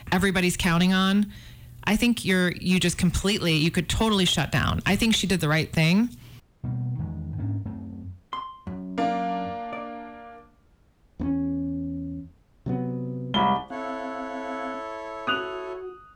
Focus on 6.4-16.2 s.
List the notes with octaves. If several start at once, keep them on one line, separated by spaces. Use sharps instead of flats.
B2 G3 A#3
E2 D#3 G#3
G#2 A#3 C#4 D4
F#2 A3 C4
C6
F#2
A#3 D4
D5
E2 B3 C#4
C3 F#3 B3
C2 G#3 B5 G7
C4 E4 A4 C#5 F5 F#6
F#4 D#6 F#6 F7